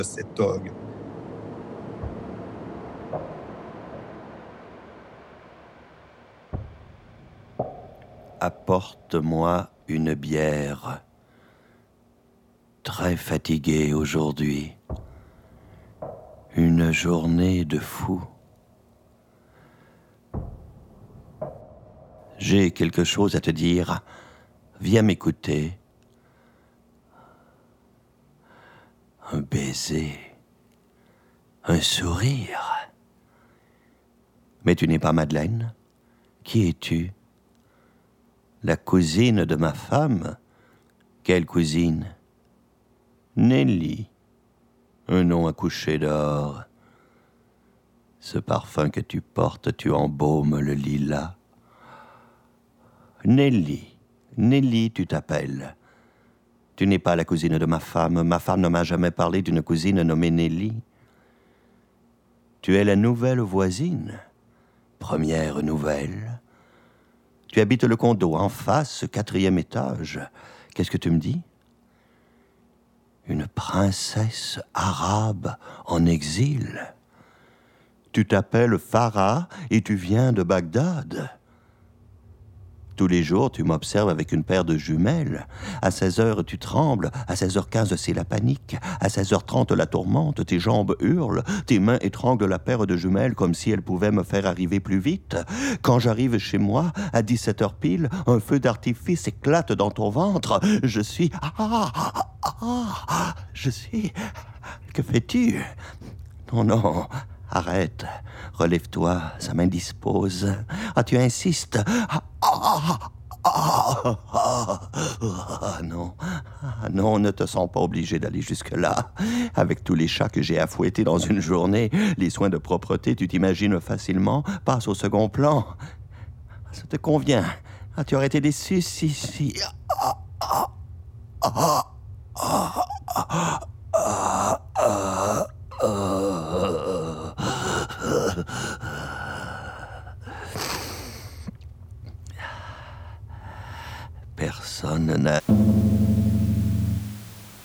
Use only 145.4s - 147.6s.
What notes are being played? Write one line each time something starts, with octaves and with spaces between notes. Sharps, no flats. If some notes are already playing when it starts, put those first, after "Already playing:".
F2 A2 G#3 A3